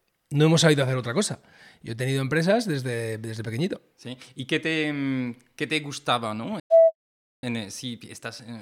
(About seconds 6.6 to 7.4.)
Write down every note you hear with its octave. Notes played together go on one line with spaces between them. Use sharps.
E5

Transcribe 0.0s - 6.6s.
No hemos sabido hacer otra cosa. Yo he tenido empresas desde, desde pequeñito. Sí. ¿Y qué te, qué te gustaba, no?